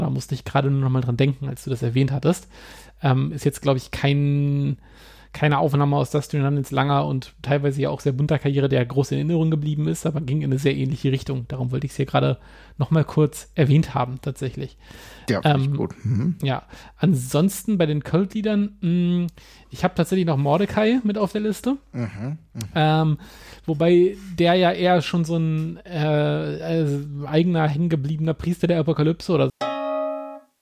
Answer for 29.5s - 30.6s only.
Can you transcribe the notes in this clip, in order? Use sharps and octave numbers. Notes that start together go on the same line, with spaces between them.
C#4 D#5 E5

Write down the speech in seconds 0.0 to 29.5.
Da musste ich gerade nur noch mal dran denken, als du das erwähnt hattest. Ähm, ist jetzt, glaube ich, kein keine Aufnahme aus Dustin Runnels langer und teilweise ja auch sehr bunter Karriere, der groß in Erinnerung geblieben ist, aber ging in eine sehr ähnliche Richtung. Darum wollte ich es hier gerade noch mal kurz erwähnt haben, tatsächlich. Ja, Ähm, gut. Mhm. Ja, ansonsten bei den Cult-Liedern, mh, ich habe tatsächlich noch Mordecai mit auf der Liste. Ähm, wobei der ja eher schon so ein äh, äh, eigener hängengebliebener Priester der Apokalypse oder